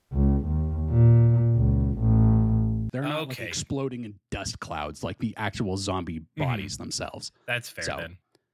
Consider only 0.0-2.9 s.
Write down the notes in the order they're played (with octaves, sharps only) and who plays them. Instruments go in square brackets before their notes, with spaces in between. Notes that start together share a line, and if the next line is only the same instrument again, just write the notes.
[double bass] C#2
D#2
A#2
C#2
A1